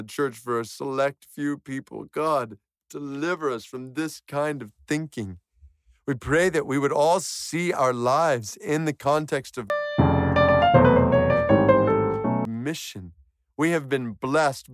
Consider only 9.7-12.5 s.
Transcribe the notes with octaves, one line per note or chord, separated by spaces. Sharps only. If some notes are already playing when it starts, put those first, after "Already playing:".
Already playing: D5
F1 F2 C#3
D5
D5
F5
F1 E2 B2 F#3 A3 C5
B4
C5
C#5
D5
A1 G#2 D#3 G3 C4 C#5
C5
A4
B2 F#3 A3 C#4